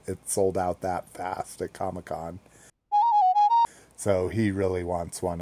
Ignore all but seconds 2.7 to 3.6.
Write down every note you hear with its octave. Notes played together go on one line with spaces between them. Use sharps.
G#5
A#5
G#5
F#5
G#5
A#5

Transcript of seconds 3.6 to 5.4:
So he really wants one.